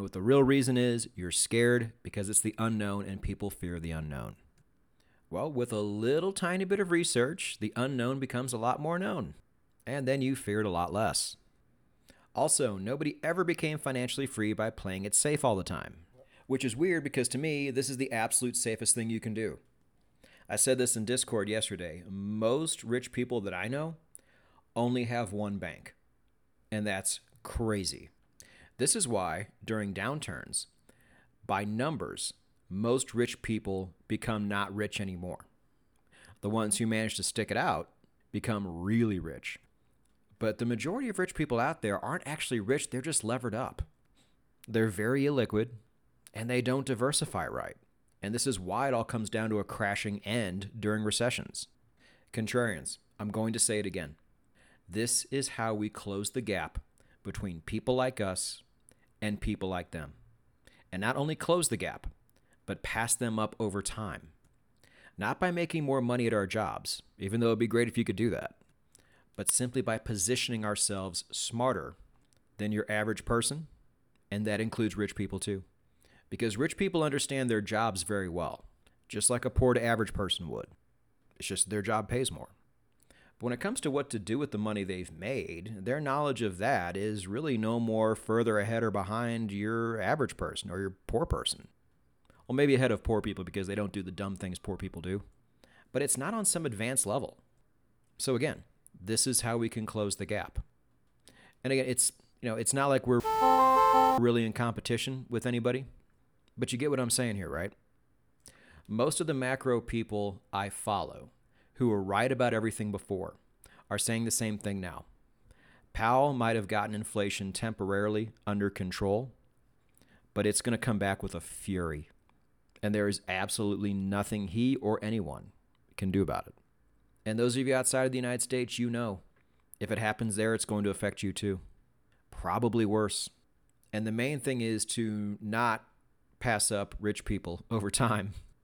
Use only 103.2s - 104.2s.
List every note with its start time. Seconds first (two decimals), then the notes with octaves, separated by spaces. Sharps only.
103.24 A4
103.41 C4
103.58 C5
103.76 A4
103.93 C4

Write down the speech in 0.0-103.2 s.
what the real reason is. You're scared because it's the unknown and people fear the unknown. Well, with a little tiny bit of research, the unknown becomes a lot more known. And then you fear it a lot less. Also, nobody ever became financially free by playing it safe all the time, which is weird because to me, this is the absolute safest thing you can do. I said this in Discord yesterday. Most rich people that I know only have one bank, and that's crazy. This is why, during downturns, by numbers, most rich people become not rich anymore. The ones who manage to stick it out become really rich. But the majority of rich people out there aren't actually rich, they're just levered up. They're very illiquid and they don't diversify right. And this is why it all comes down to a crashing end during recessions. Contrarians, I'm going to say it again. This is how we close the gap between people like us and people like them. And not only close the gap, but pass them up over time. Not by making more money at our jobs, even though it'd be great if you could do that, but simply by positioning ourselves smarter than your average person, and that includes rich people too. Because rich people understand their jobs very well, just like a poor to average person would. It's just their job pays more. But when it comes to what to do with the money they've made, their knowledge of that is really no more further ahead or behind your average person or your poor person. Well, maybe ahead of poor people because they don't do the dumb things poor people do. But it's not on some advanced level. So again, this is how we can close the gap. And again, it's you know, it's not like we're